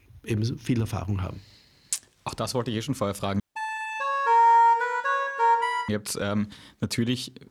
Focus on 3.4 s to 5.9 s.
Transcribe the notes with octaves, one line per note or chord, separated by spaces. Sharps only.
A5
C#5
A#4
B4
C#5
A#4
B5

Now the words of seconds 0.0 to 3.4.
eben viel Erfahrung haben. Auch das wollte ich eh schon vorher fragen.